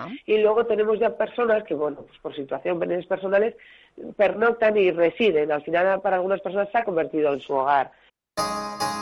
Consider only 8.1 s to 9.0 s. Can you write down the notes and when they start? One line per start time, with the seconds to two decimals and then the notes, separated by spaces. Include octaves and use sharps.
8.38 C#3 G#3 D#4 G#4 C#5
8.80 C#3 G#3 D#4 G#4 C#5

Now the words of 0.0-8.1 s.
Y luego tenemos ya personas que, bueno, pues por situación, personales, pernoctan y residen. Al final, para algunas personas se ha convertido en su hogar.